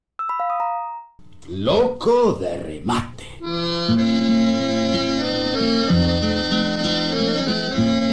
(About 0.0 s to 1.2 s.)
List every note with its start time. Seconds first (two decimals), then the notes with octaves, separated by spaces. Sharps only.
0.19 E6
0.29 B5
0.40 F5
0.50 D#6
0.60 A#5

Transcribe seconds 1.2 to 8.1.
Loco de remate.